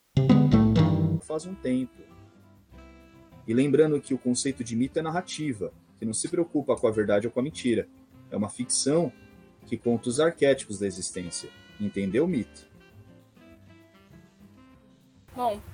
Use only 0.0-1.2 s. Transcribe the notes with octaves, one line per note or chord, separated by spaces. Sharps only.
C3
D3 G#3 B3
B1 A2 A3
G2 D#3 E3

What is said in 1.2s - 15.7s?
faz um tempo. E lembrando que o conceito de mito é narrativa que não se preocupa com a verdade ou com a mentira. É uma ficção que conta os arquétipos da existência. Entendeu o mito? Bom,